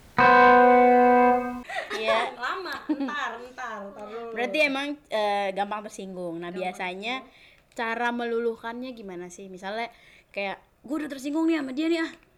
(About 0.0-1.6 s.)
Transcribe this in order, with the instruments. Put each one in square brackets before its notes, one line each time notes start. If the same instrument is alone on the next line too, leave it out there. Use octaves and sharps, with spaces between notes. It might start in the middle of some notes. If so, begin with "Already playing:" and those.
[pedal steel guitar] B3 C5